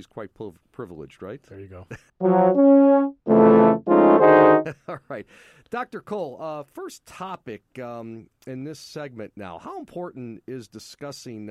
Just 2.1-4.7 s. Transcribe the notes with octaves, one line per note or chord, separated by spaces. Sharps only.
F3 F#3
C#4
F2 C#3 E3 A3
F3 G#3 A3 C#4 D#4 F4
D3 D#3 D#4 F#4 G#4 C5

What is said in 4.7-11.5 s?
All right. Dr. Cole, uh, first topic um, in this segment now. How important is discussing